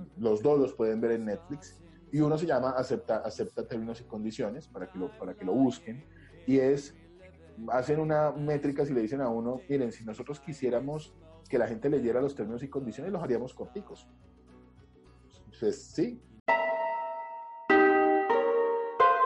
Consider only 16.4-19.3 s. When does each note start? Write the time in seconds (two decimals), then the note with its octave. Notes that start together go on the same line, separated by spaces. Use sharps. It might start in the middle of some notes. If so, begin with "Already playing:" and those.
16.48 E5 A#5
17.70 D#4 G4
18.30 A#4 C#5
19.00 B4 C5 F5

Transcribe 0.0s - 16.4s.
los dos los pueden ver en Netflix, y uno se llama Acepta, acepta términos y condiciones para que, lo, para que lo busquen, y es, hacen una métrica si le dicen a uno, miren, si nosotros quisiéramos que la gente leyera los términos y condiciones, los haríamos corticos. Pues sí,